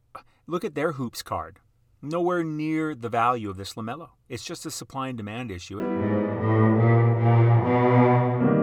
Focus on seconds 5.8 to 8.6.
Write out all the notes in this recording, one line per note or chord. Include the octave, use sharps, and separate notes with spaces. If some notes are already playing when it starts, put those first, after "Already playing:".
Already playing: G3 B3 E4
G#2
A2
A#2
A#2
B2
D#3 G3 A#3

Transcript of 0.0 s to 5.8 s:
Look at their hoops card. Nowhere near the value of this LaMelo. It's just a supply and demand issue.